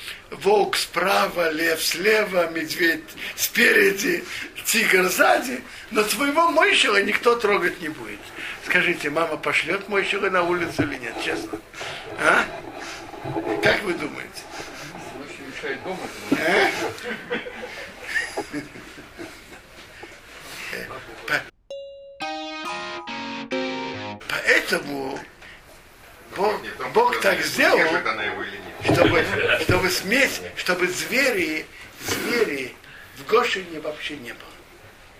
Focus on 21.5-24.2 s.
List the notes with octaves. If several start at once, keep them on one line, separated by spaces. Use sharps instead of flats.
C#5
D#4 G5
F4 D#5 G#5 B5 D#6
A#3 C#4
C4 F#4 G4 A#4 C5
G#2